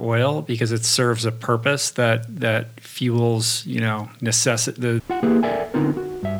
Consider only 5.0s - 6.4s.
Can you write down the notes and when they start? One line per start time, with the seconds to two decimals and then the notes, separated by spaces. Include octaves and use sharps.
5.10 F4 F#5
5.23 A#3 E4 G4 G#4 B4
5.43 A4 A#4 D5 E5 G5 G#5
5.74 D3 B3 C4 D#4 F4 A#4
5.97 F#4
6.23 G2 E5